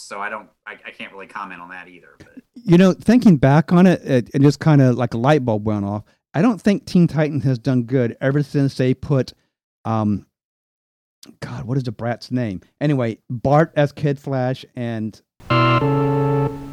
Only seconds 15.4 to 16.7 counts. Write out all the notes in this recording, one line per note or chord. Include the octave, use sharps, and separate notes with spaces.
B2 E4 D5 C6 E6 F6
C#3 A4